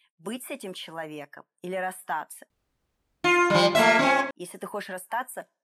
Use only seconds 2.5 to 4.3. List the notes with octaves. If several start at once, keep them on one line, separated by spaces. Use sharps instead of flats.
F4
F3 G3
A3 A#3 E5
C4 C#4